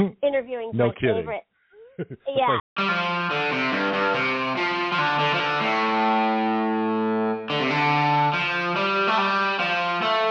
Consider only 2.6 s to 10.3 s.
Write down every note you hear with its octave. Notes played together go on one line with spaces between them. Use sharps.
G3
F3
D3
C3
G2
G2
C3
F3
F3
D3
D3
F3
D3
A2
D3
C3
D3
F3
G3
A3
G3
F3
A3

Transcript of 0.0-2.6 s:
interviewing No my kidding. favorite. Yeah.